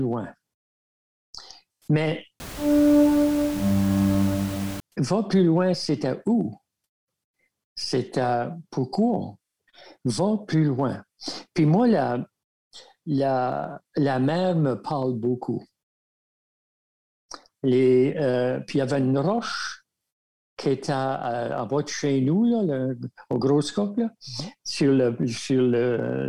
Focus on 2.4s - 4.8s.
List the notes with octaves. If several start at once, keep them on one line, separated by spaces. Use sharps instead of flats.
D4
G2